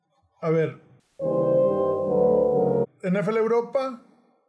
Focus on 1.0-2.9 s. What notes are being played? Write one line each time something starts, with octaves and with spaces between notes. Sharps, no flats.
D#2 C#3 E3 G3 C5
G2 D#3 G3
D2 D3 F#3 A3 B4
D2 C#3 F#3 A3 A#4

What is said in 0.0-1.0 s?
A ver,